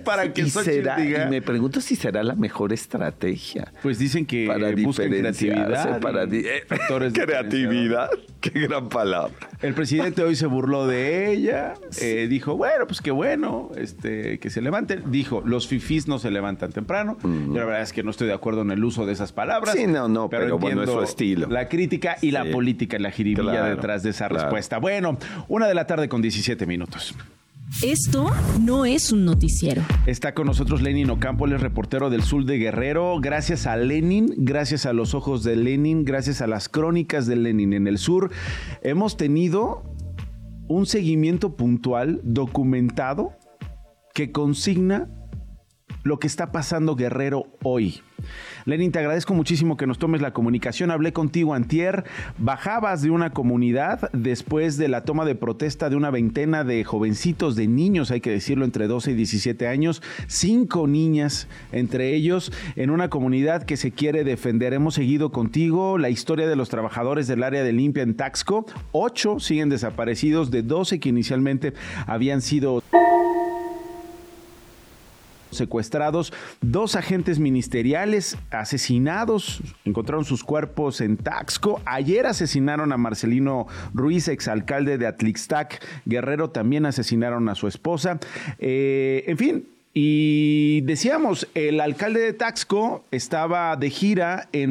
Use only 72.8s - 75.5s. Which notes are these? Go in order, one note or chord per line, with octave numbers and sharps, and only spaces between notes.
E4 F4 G#4 E5 F5 A#5